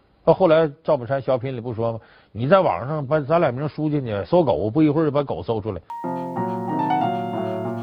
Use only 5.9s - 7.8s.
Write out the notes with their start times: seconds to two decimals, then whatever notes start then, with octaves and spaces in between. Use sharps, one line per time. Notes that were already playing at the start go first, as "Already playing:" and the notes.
Already playing: A#5
6.04 C3 F3
6.36 A#2 F#3 A#5
6.68 C3 D#3 F#3 A#5
6.79 A5
6.90 F#5
7.01 A#2 F#3 F5
7.33 A2 F#3
7.65 A#2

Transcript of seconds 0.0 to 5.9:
那后来赵本山小品里不说吗？你在网上把咱俩名输进去，搜狗不一会儿就把狗搜出来。